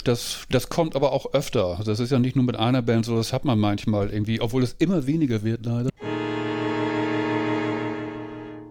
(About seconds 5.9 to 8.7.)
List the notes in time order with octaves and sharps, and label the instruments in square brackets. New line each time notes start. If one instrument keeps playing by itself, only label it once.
[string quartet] A#2 D#3 A3 G#4